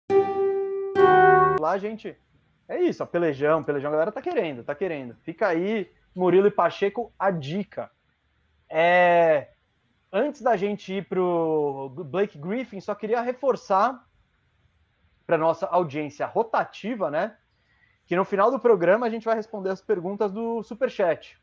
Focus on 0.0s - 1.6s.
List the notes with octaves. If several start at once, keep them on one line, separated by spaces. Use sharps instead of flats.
G4
D#2 F#4 G4